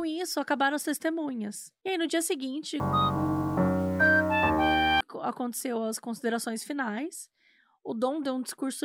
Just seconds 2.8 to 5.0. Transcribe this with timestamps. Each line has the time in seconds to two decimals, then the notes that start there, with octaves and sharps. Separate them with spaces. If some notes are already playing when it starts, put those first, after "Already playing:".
Already playing: F#1 G3
2.93 D#6
3.14 D#3
3.57 F#2
4.00 D#4 G6
4.29 A5
4.43 D#2
4.57 G5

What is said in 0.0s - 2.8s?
isso, acabaram as testemunhas. E aí, no dia seguinte,